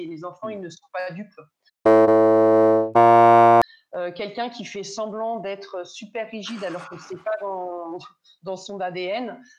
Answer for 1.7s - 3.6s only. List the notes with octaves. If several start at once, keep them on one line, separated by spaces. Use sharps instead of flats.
A2
A2
A#2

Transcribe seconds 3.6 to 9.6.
Euh, quelqu'un qui fait semblant d'être super rigide alors que c'est pas dans, son ADN,